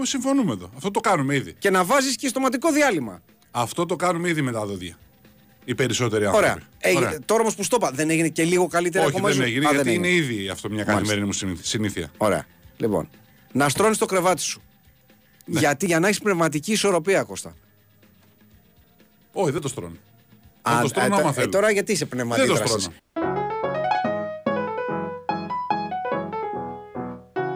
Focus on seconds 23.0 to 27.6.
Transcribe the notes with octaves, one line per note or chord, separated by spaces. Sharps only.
E4
C#2 C#3 F#3 F#4
G#4
A4
C#2 C#3 F#3 C#5
D#5
F#5
G#5
F#5
G#2 E3 G#3 D#5
G#2 E3 G#3 C#5
B4
A4
B4
F#2 E3 G#3
F#2 E3 G#3 G#5
B5
F#2 E3 G#3 G#5
F#5
B4
F#2 E3 G#3 C#5
A4
G#4
E2 B2 F#3
E2 B2 F#3
C#3 E3 F#4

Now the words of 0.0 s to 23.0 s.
Ε, Συμφωνούμε εδώ. Αυτό το κάνουμε ήδη. Και να βάζεις και στοματικό διάλειμμα. Αυτό το κάνουμε ήδη με τα δόντια. Οι περισσότεροι άνθρωποι. Ωραία. Έγινε- τώρα όμως που στο είπα, δεν έγινε και λίγο καλύτερα Όχι, ακόμα δεν ζωή; έγινε, Α, γιατί δεν είναι έγινε. ήδη αυτό μια καθημερινή μου συνήθ- συνήθεια. Ωραία. Λοιπόν, να στρώνεις το κρεβάτι σου. Ναι. Γιατί για να έχεις πνευματική ισορροπία, Κώστα. Όχι, δεν το στρώνω. Α, Θα το στρώνω ε, άμα ε, θέλω. τώρα γιατί είσαι πνευματική Δεν το δράσης; στρώνω.